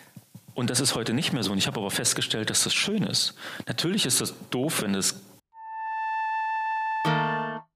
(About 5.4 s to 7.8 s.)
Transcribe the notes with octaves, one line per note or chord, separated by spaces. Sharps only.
A5
D#3 A3 A#3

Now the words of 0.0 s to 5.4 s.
und das ist heute nicht mehr so. Und ich habe aber festgestellt, dass das schön ist. Natürlich ist das doof, wenn das